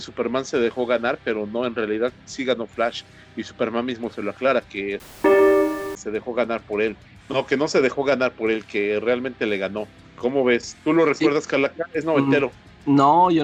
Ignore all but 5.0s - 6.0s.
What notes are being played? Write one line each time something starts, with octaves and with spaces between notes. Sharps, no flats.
D#4 G4 D5